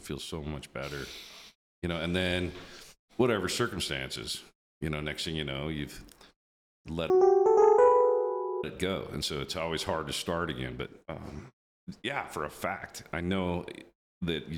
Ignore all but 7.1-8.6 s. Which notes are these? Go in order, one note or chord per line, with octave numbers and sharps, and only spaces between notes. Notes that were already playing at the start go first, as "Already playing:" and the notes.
Already playing: F#4
G4
A4
G#4
A4
B4